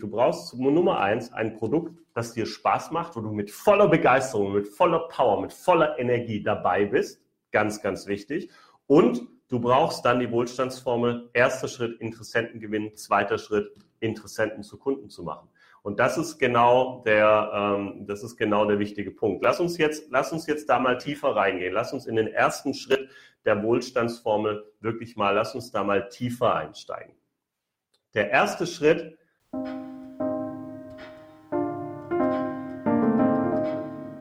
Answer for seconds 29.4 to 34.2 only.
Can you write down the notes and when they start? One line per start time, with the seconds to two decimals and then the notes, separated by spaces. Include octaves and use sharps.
29.53 C4 D#4
30.20 C4 D#4
31.52 D4 F4
32.11 F4
32.20 C4 D#4
32.86 A#3 D4
33.02 A3 C4
33.19 C4 D#4
33.44 F4
33.52 C4 D#4